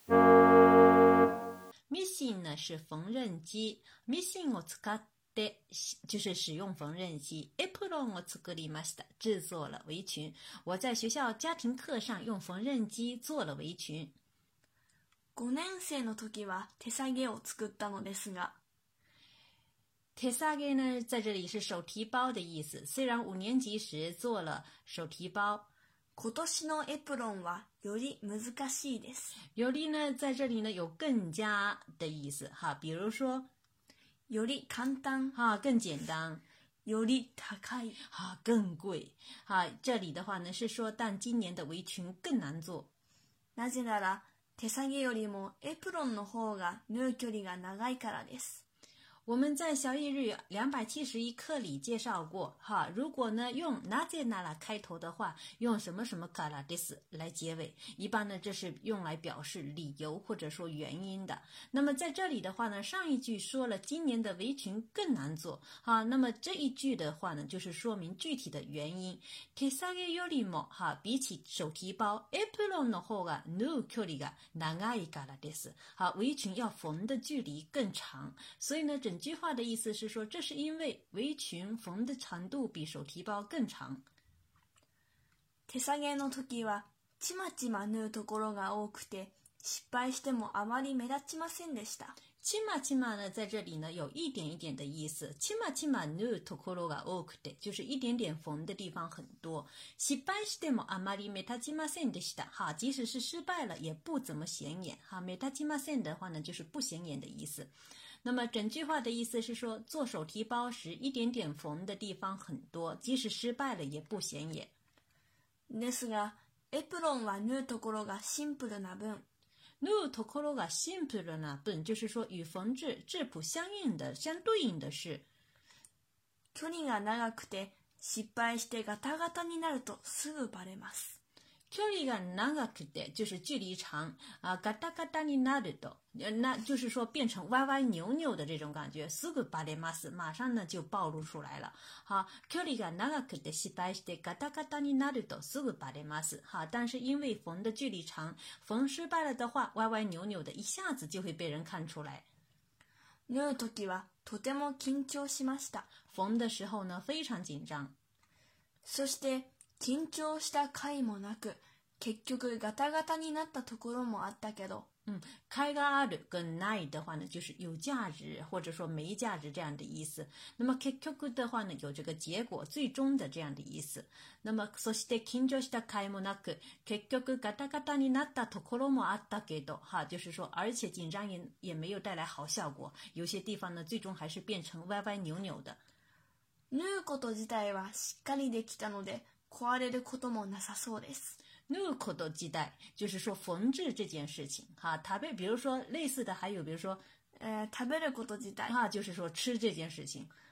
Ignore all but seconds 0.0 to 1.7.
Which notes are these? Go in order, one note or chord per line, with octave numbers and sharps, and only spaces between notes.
F#2 A#3